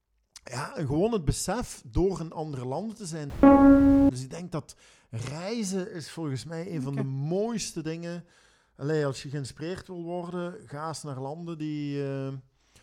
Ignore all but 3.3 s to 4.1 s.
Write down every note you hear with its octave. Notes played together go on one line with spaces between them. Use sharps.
C#4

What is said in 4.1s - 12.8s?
Dus ik denk dat reizen is volgens mij een van de mooiste dingen. Allee, als je geïnspireerd wil worden, ga eens naar landen die, eh,